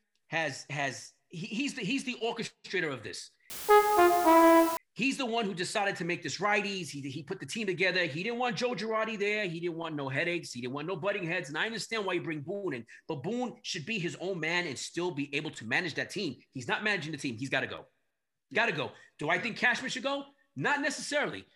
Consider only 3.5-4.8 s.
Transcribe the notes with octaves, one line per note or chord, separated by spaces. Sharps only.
G#4
F4
E4